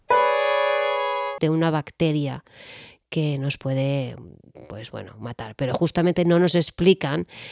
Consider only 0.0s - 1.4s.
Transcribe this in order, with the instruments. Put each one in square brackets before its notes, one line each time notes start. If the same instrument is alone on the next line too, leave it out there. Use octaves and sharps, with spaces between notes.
[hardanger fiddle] G#4 C#5 [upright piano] B4 [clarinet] D5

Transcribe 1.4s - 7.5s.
de una bacteria que nos puede, pues bueno, matar. Pero justamente no nos explican